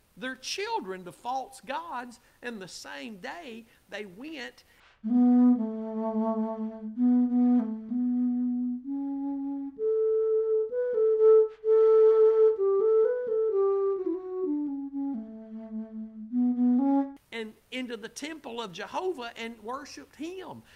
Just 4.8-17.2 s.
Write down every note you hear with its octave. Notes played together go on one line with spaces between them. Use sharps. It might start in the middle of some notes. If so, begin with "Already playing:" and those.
A3
B3
A3
B3
B3
A3
B3
C#4
A4
B4
A4
A4
A4
G4
A4
B4
A4
G4
F#4
E4
F#4
D4
C#4
C#4
A3
B3
B3
C#4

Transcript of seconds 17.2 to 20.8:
and into the temple of Jehovah and worshiped him.